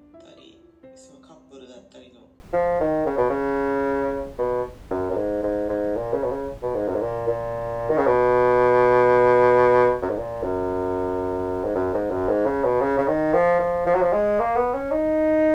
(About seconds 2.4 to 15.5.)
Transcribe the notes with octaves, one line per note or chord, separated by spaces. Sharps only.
F3
D#3
C#3
B2
C#3
B2
F#2
F#2
G#2
G#2
G#2
A#2
C#3
B2
C#3
B2
G#2
F#2
G#2
A#2
A#2
D#3
C#3
B2
F#2
G#2
A#2
F#2
G#2
F#2
G#2
F#2
G#2
C#3
B2
C#3
C#3
D#3
F3
F3
F3
F#3
F3
G#3
A#3
B3
C#4
D#4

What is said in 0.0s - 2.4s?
たりそのカップルだったりの